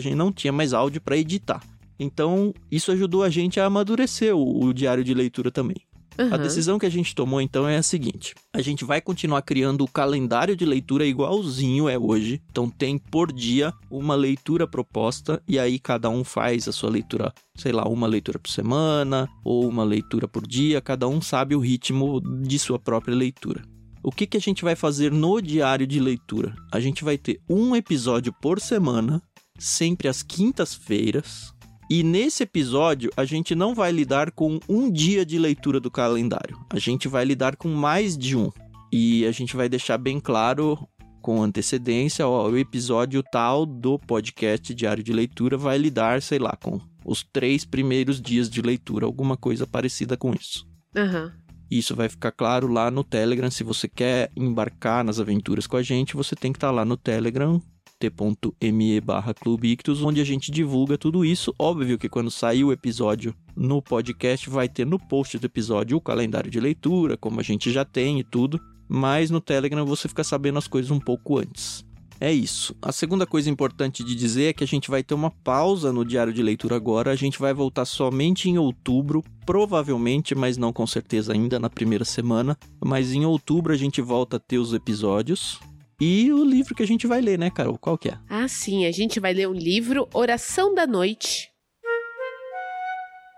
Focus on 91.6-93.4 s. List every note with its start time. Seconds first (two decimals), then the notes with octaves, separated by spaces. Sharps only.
91.84 A#4
92.18 C5
92.52 F#5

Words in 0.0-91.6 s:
a gente não tinha mais áudio para editar. Então, isso ajudou a gente a amadurecer o, o diário de leitura também. Uhum. A decisão que a gente tomou então é a seguinte: a gente vai continuar criando o calendário de leitura igualzinho é hoje. Então tem por dia uma leitura proposta e aí cada um faz a sua leitura, sei lá, uma leitura por semana ou uma leitura por dia, cada um sabe o ritmo de sua própria leitura. O que, que a gente vai fazer no diário de leitura? A gente vai ter um episódio por semana, sempre às quintas-feiras, e nesse episódio, a gente não vai lidar com um dia de leitura do calendário. A gente vai lidar com mais de um. E a gente vai deixar bem claro com antecedência, ó, o episódio tal do podcast Diário de Leitura vai lidar, sei lá, com os três primeiros dias de leitura, alguma coisa parecida com isso. Uhum. Isso vai ficar claro lá no Telegram. Se você quer embarcar nas aventuras com a gente, você tem que estar tá lá no Telegram, t.me barra Clube Ictus, onde a gente divulga tudo isso. Óbvio que quando sair o episódio no podcast, vai ter no post do episódio o calendário de leitura, como a gente já tem e tudo. Mas no Telegram você fica sabendo as coisas um pouco antes. É isso. A segunda coisa importante de dizer é que a gente vai ter uma pausa no diário de leitura agora. A gente vai voltar somente em outubro, provavelmente, mas não com certeza ainda na primeira semana. Mas em outubro a gente volta a ter os episódios. E o livro que a gente vai ler, né, Carol? Qual que é? Ah, sim. A gente vai ler o livro Oração da Noite,